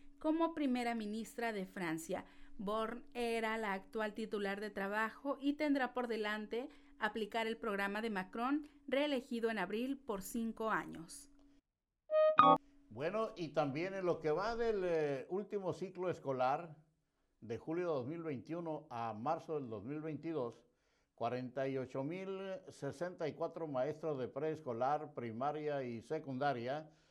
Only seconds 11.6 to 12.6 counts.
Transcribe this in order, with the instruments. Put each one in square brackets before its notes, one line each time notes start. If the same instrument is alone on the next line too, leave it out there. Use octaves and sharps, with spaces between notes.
[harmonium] D#5
[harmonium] E3 C4 D4 [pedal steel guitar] C#6 D#6